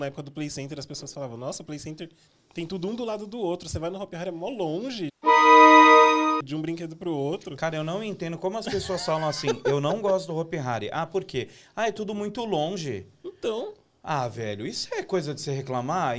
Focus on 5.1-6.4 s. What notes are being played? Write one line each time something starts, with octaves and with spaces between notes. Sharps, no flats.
D#4 A#4 B5 D#6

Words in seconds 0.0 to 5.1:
na época do Play Center, as pessoas falavam, nossa, o Play Center tem tudo um do lado do outro. Você vai no Hopi Hari, é mó longe